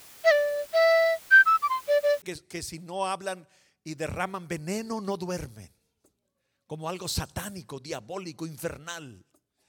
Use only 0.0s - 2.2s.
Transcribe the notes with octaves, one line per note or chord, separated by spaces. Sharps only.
E5
D5
E5
G6
E6
D6
C6
D5
D5